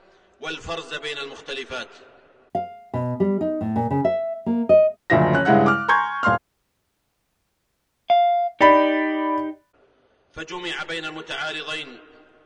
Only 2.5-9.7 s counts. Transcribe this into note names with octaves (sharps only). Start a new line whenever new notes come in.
F5
B2
G3
D#4
A2
A#2
C#3
E5
A#3
D#5
F#1 D2 D3 F3 E5 A#6
C#4 F#6
G2 C#3 G#3 E4 F#5 F#6
D6 F6
G#5 A#5 C6 C#6 G6 G#6
D#1 F5 C6 F6
F5
D#4 G4 D5 B5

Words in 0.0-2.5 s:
والفرز بين المختلفات.